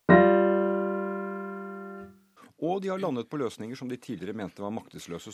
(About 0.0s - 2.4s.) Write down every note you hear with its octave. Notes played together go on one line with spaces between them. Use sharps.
G3 F4 A#6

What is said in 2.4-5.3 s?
Og de har landet på løsninger som de tidligere mente var maktesløse.